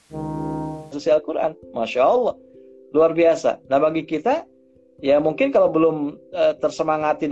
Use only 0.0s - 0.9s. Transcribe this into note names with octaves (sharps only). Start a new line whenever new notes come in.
C#2 D#3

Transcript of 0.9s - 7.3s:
suci Al-Qur'an. Masya Allah luar biasa. Nah bagi kita ya mungkin kalau belum uh, tersemangati